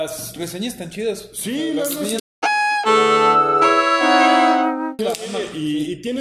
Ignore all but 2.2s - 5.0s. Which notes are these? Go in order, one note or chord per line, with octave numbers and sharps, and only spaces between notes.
G#5
E2 D3 A3 G#4 A4 F#5 E6
E4 C#5
C4 D#4 F#5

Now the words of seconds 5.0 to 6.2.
sí, la tiene- y, y tiene